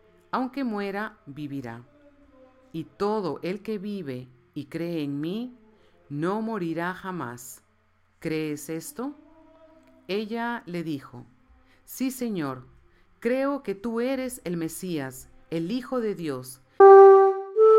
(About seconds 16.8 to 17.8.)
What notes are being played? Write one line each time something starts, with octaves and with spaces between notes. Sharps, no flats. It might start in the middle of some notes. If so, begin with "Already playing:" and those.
Already playing: G4
A4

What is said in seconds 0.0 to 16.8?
aunque muera, vivirá. Y todo el que vive y cree en mí, no morirá jamás. ¿Crees esto? Ella le dijo, Sí, Señor, creo que tú eres el Mesías, el Hijo de Dios,